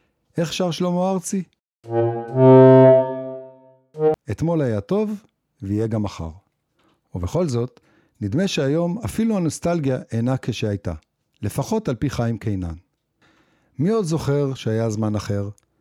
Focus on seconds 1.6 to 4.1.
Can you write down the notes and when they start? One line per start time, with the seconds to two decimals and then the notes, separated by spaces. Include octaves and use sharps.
1.86 A#2
2.30 C3
3.97 D#3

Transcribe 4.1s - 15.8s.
אתמול היה טוב, ויהיה גם מחר. ובכל זאת, נדמה שהיום אפילו הנוסטלגיה אינה כשהייתה, לפחות על פי חיים קינן. מי עוד זוכר שהיה זמן אחר?